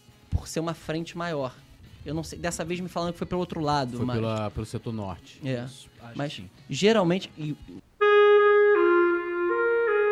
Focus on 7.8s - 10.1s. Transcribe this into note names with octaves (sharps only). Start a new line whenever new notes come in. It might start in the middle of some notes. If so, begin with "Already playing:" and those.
G#4
G#4
F4
F4
A#4
G#4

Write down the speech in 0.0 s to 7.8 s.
por ser uma frente maior. Eu não sei, dessa vez me falando que foi pelo outro lado. Foi mas... pela, pelo setor norte. É. Isso, mas geralmente,